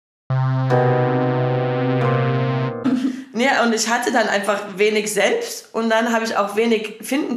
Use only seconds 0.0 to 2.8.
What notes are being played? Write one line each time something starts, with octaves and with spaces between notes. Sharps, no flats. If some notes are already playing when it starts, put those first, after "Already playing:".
C3
B2 D#3 D#4
A#2 C5